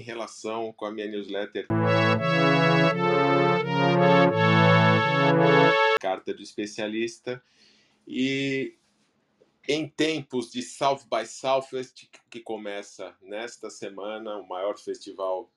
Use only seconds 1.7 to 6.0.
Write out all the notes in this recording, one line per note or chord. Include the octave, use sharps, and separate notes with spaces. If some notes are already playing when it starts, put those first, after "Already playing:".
Already playing: A2 E3
C#5 E5
C#3 E3 C#5 E5
C#3 F3 A4
C#3 F3 A#4
A4 C#5
A2 E3 A4 C#5
C#3 E3
A4 C#5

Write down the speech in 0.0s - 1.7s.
relação com a minha newsletter